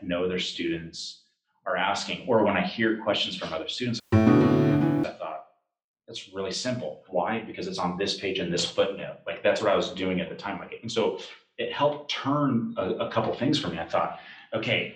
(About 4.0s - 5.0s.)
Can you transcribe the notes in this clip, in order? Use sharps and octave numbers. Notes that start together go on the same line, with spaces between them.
A2
B2 D3
B2 D3
D3
E3